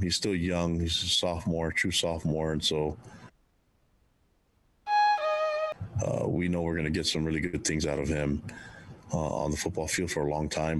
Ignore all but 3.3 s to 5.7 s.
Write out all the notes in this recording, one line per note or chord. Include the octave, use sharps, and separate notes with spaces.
G#5
D#5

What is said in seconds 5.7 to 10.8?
uh, we know we're going to get some really good things out of him uh, on the football field for a long time.